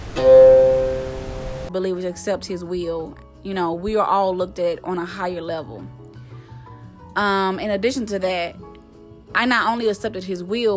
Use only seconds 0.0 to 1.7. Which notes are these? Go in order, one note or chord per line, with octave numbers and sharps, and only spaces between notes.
C3 C4 D#5 E5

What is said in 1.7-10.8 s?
believers accept his will, you know, we are all looked at on a higher level. Um, in addition to that, I not only accepted his will,